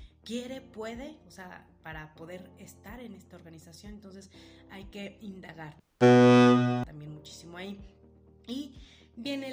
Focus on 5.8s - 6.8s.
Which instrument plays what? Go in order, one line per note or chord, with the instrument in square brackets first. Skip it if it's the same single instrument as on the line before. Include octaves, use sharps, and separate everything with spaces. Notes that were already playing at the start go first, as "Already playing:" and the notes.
[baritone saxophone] B2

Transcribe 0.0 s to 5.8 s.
Quiere, puede, o sea, para poder estar en esta organización. Entonces hay que indagar